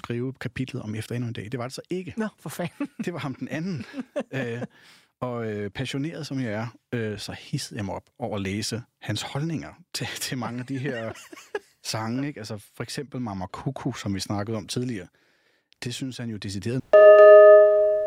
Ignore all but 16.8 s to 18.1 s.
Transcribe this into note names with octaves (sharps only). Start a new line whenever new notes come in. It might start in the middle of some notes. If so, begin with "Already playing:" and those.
G#4 D#5
G#4 D#5